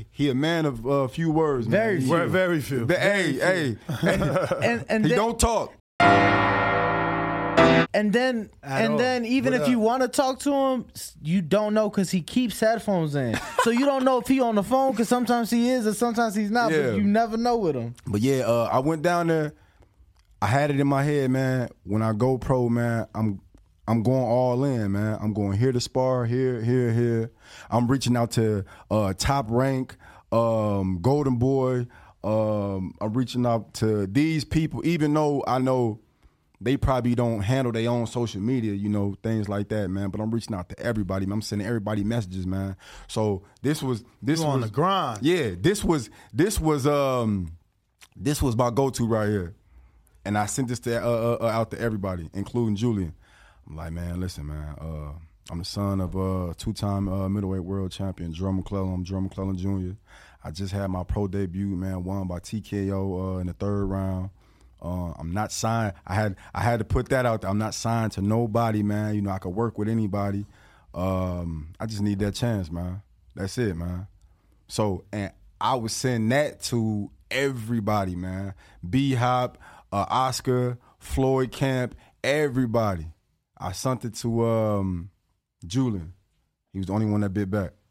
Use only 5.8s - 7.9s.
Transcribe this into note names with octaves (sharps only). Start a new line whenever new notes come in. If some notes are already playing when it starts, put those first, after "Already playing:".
A1 G2 E3 F5
E2 C3 E3 E5